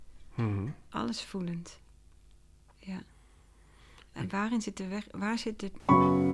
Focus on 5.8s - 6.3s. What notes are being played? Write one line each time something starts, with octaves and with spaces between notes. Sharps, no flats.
F#2 C#3 F#3 B3 B5 C#6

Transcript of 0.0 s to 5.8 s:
Mhm. Alles voelend. Ja. En waarin zit de weg? Waar zit de?